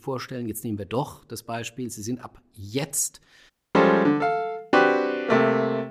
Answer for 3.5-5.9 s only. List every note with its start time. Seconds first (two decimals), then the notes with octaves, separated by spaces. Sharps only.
3.75 F3 G3 G#3 C#4 A4 C5
4.05 D3
4.20 A4 F5
4.73 C4 D4 F#4 G4 B4
5.28 C3 A3 A#3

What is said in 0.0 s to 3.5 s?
vorstellen, jetzt nehmen wir doch das Beispiel, Sie sind ab jetzt